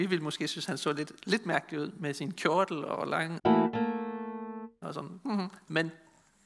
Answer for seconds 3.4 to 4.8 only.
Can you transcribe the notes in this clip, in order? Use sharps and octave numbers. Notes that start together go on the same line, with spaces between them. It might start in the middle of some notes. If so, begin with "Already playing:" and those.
E3 A3 A#3 E4 F#4
A3 A#3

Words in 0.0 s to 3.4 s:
Vi ville måske synes, han så lidt, lidt mærkelig ud med sin kjortel og lang